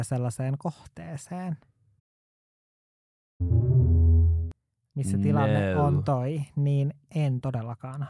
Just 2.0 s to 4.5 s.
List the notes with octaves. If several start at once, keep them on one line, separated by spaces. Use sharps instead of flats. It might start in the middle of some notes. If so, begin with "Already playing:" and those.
F2
A#2
B2
C3
E2